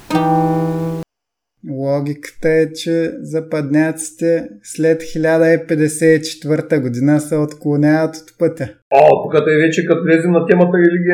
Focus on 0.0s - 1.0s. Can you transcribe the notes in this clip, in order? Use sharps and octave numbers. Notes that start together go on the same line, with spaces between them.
E3 D#4 G4